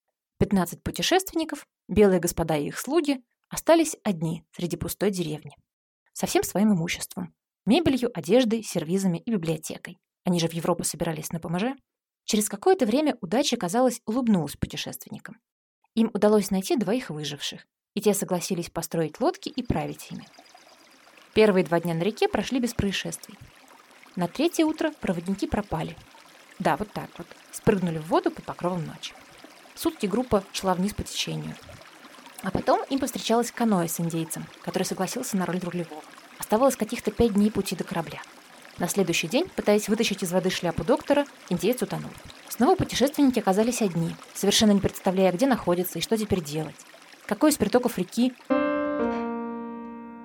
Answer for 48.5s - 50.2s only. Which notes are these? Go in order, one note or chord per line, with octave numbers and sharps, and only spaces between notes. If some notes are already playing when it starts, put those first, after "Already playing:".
Already playing: C4 D4
A#3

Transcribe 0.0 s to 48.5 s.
15 путешественников, белые господа и их слуги, остались одни среди пустой деревни. Со всем своим имуществом. Мебелью, одеждой, сервизами и библиотекой. Они же в Европу собирались на поможе. Через какое-то время удача, казалось, улыбнулась путешественникам. Им удалось найти двоих выживших, и те согласились построить лодки и править ими. Первые два дня на реке прошли без происшествий. На третье утро проводники пропали. Да, вот так вот. Спрыгнули в воду под покровом ночи. Сутки группа шла вниз по течению. А потом им повстречалась каноэ с индейцем, который согласился на роль рулевого. Оставалось каких-то пять дней пути до корабля. На следующий день, пытаясь вытащить из воды шляпу доктора, индеец утонул. Снова путешественники оказались одни, совершенно не представляя, где находятся и что теперь делать. Какой из притоков реки